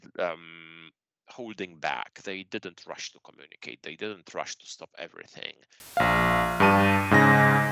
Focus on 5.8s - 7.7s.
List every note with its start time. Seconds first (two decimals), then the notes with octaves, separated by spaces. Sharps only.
5.97 A#1 F5
6.60 G2 G4 A5 D#7
7.11 G#2 C#3 G#5 A#6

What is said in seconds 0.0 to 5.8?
um, holding back. They didn't rush to communicate. They didn't rush to stop everything.